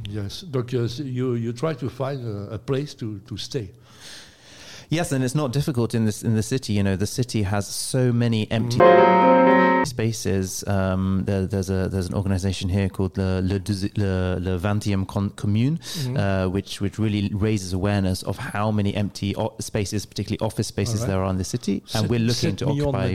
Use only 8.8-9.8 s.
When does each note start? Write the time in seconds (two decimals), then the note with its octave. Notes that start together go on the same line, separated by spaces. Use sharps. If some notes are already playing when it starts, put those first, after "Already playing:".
Already playing: F#3 F4 F#4 G#4 C5
8.98 F#3
9.22 C4
9.47 F#3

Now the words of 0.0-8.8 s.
Yes. Donc, uh, you you try to find a, a place to to stay. Yes, and it's not difficult in this in the city. You know, the city has so many empty mm-hmm.